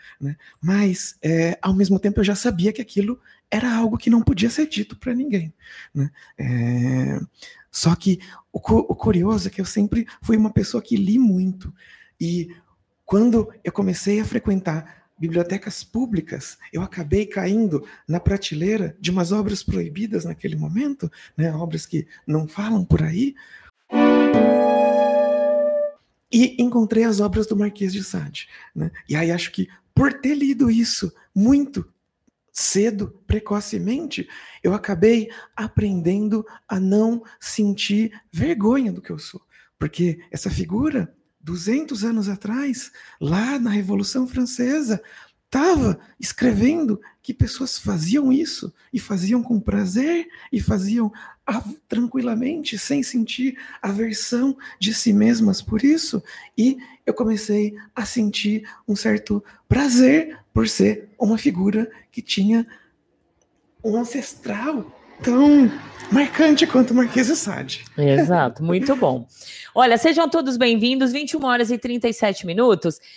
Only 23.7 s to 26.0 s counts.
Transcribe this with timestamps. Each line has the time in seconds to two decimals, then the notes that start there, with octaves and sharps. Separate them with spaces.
23.93 A#3 D4 F#4 B4
24.34 A3 B3 D5 G#5